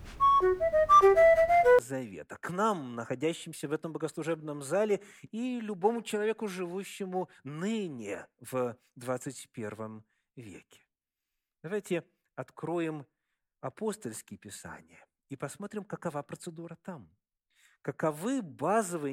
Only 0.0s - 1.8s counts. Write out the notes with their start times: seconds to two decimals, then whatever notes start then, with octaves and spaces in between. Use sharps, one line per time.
0.20 C#6
0.42 F#4
0.60 E5
0.72 D#5
0.89 D6
1.02 G4
1.16 E5
1.36 E5
1.48 F5
1.64 B4